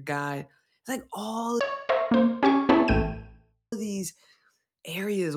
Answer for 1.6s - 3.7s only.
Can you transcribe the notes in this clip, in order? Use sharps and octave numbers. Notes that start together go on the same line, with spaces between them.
C#5
A#4 C5 C#5 E5
A#3 C5
C#4 G4 G#5 C#6
B3 C4 E4 G#4 C#5 A5
A1 A3 G5 D#7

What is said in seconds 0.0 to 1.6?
guide. It's like all